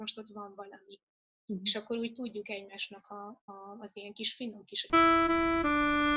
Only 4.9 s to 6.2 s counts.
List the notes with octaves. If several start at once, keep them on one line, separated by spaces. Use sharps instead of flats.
E4
E4
D4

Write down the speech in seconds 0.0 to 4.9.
most ott van valami. Uh-huh. És akkor úgy tudjuk egymásnak a, a, az ilyen kis finom kis